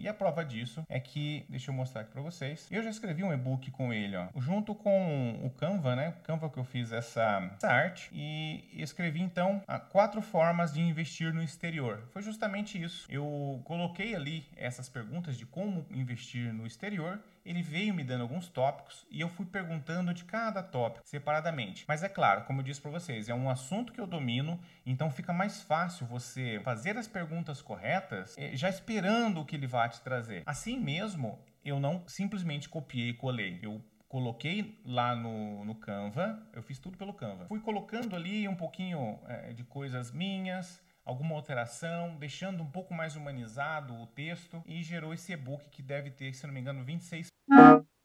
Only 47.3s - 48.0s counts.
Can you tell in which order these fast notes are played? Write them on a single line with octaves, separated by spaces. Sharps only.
C#4 B3 D#3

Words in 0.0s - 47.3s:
E a prova disso é que Deixa eu mostrar aqui para vocês. Eu já escrevi um e-book com ele, ó, junto com o Canva, né? O Canva que eu fiz essa, essa arte e escrevi então quatro formas de investir no exterior. Foi justamente isso. Eu coloquei ali essas perguntas de como investir no exterior ele veio me dando alguns tópicos e eu fui perguntando de cada tópico separadamente. Mas é claro, como eu disse para vocês, é um assunto que eu domino, então fica mais fácil você fazer as perguntas corretas eh, já esperando o que ele vai te trazer. Assim mesmo, eu não simplesmente copiei e colei. Eu coloquei lá no, no Canva, eu fiz tudo pelo Canva. Fui colocando ali um pouquinho é, de coisas minhas, alguma alteração, deixando um pouco mais humanizado o texto e gerou esse e-book que deve ter, se não me engano, 26